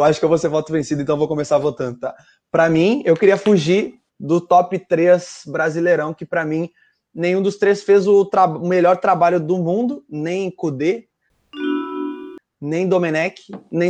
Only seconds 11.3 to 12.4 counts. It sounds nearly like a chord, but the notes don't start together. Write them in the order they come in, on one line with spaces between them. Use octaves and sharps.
D4 F#4 B3 E4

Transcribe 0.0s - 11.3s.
acho que eu vou ser voto vencido, então vou começar votando, tá? Para mim, eu queria fugir do top 3 brasileirão, que para mim nenhum dos três fez o, tra melhor trabalho do mundo, nem Kudê,